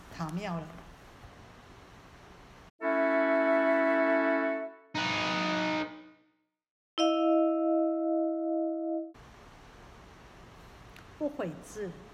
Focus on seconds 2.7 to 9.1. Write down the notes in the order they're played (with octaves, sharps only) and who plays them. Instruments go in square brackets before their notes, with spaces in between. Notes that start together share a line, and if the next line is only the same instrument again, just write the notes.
[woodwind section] A3 C#4 E4 F#4 A4 E5
[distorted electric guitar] D#4 B4
[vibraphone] E4 D#5 F5